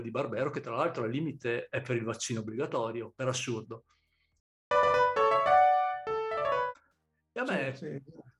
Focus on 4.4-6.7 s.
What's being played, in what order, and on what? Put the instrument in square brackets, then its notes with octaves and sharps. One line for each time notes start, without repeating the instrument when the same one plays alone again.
[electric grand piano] B4 D5
B4 D5
B4
A4 C#5
C#5 E5
D5 F#5
A4
E5
D5
C#5
B4